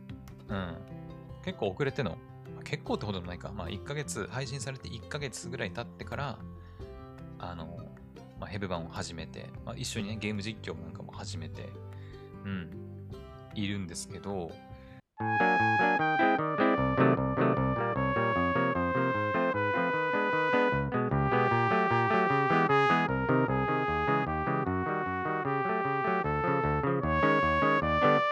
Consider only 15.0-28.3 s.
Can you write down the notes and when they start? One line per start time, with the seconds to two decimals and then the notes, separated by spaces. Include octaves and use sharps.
15.20 A2 G#5
15.40 F#3 A#3 D4
15.60 A2
15.79 F#3 A#3 D4
15.99 D#3 G5
16.19 G#3 C4 E4
16.38 D#3 D5
16.58 G#3 C4 E4
16.78 C2
16.98 C3 D#3 F#3 A3
17.17 C2 D5
17.37 C3 D#3 F#3 A3
17.57 C2
17.76 A#2 G3 A#3
17.96 C2 C#5
18.16 A#2 G3 A#3
18.36 F2
18.55 C3 F3 A#3
18.75 F2 C5
18.95 C3 F3 A#3
19.14 G#2
19.34 F3 A3 C4 F4
19.54 G#2 B4
19.74 F3 A3 C4 F4
19.93 D#3
20.13 G#3 B3 D4
20.33 D#3
20.53 G#3 B3 D4
20.72 C#2
20.92 B2 G#3 B3
21.11 C#2 G4
21.32 B2 G#3 B3
21.51 A#2
21.71 F#3 A3
21.91 A#2
22.10 F#3 A3
22.30 C#3
22.50 E3 G#3 B3
22.69 C#3 G#4
22.89 E3 G#3 B3
23.08 C2 A#4
23.29 C3 D#3
23.48 C2 G#4
23.68 C3 D#3
23.88 D#2
24.08 C#3 E3 G#3
24.27 D#2 G4
24.46 C#3 E3 G#3
24.66 F#2 F#4
24.86 D#3 G3
25.06 F#2
25.25 D#3 G3
25.45 C#3 G4
25.65 F#3 A3
25.85 C#3
26.04 F#3 A3
26.24 D2 A4
26.44 C#3 F3
26.64 D2
26.83 C#3 F3
27.02 D#2 C#5
27.23 D#3 G#3 C#4
27.43 D#2
27.62 D#3 G#3 C#4
27.82 D#2 D5
28.02 D3 G3 B3 D4